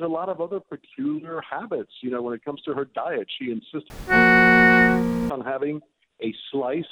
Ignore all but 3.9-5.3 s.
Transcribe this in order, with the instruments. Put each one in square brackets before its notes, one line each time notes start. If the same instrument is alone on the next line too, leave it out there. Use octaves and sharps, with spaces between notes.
[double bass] F3 A#3 [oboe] F#4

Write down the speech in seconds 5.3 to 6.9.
on having a slice